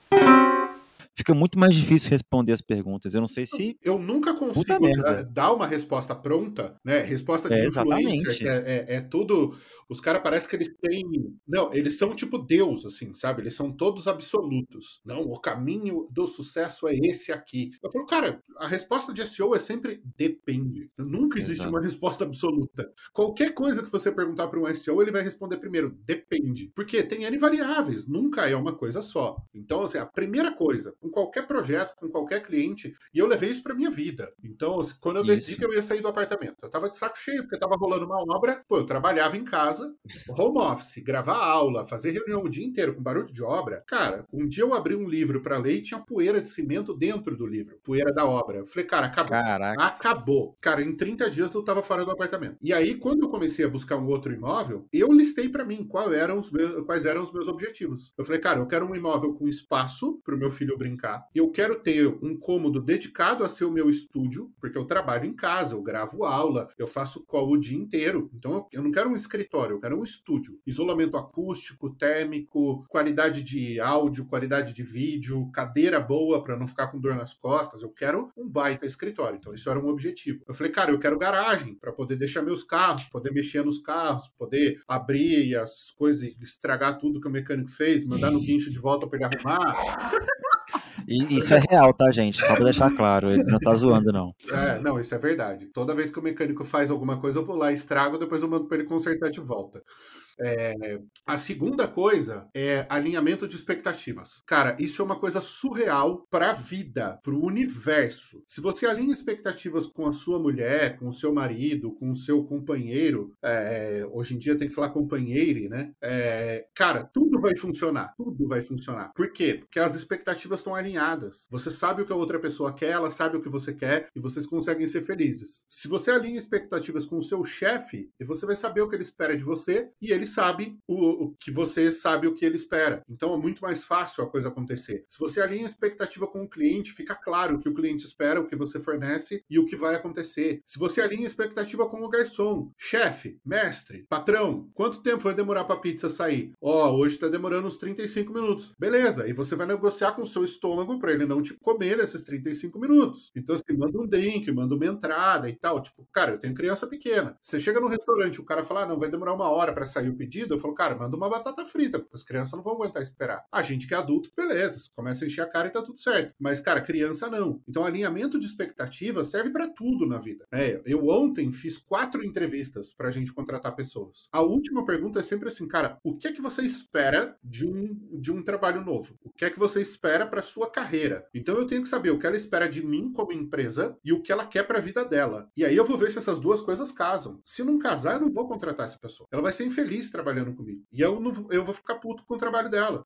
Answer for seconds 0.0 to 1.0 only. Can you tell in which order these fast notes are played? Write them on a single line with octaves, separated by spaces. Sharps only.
G4 F#4 C#4 C4